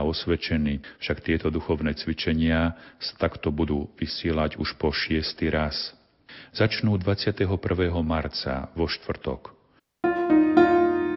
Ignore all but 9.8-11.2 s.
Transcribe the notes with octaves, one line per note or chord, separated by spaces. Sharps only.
F4
D#4
F4